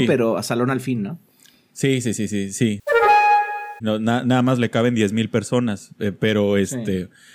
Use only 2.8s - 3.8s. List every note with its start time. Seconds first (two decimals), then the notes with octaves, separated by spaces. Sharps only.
2.87 D5
2.94 A#4
3.00 G#4
3.07 G#5